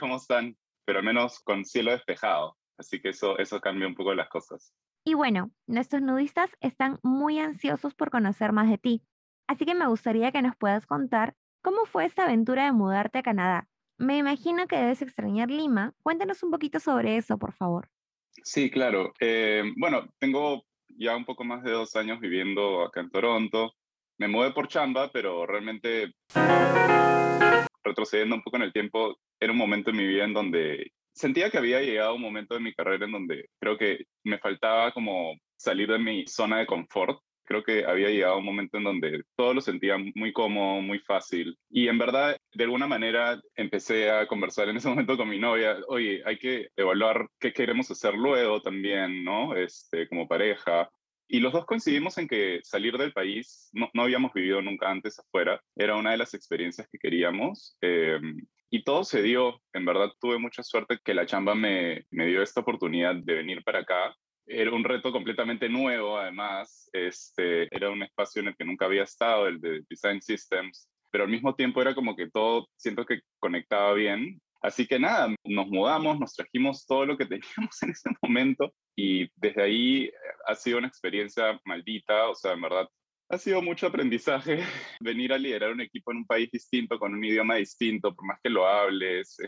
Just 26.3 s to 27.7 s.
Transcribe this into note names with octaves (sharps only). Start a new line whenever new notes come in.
C#3 F3 B3 D#4
C#4 F4
C#4
F#4 A#4
F4 G#4
F4 G#4
A#4